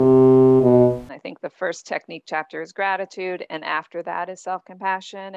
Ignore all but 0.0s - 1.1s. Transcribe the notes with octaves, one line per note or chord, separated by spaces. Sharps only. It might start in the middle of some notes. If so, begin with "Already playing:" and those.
Already playing: C3
B2